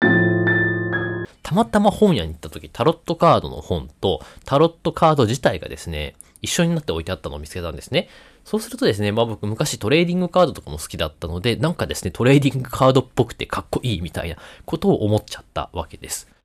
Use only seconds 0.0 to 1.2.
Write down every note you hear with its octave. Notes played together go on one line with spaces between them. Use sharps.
A2 F3 A6
A6
G#6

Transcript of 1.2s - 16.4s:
たまたま本屋に行った時、タロットカードの本と、タロットカード自体がですね、一緒になって置いてあったのを見つけたんですね。そうするとですね、まあ僕昔トレーディングカードとかも好きだったので、なんかですね、トレーディングカードっぽくてかっこいいみたいなことを思っちゃったわけです。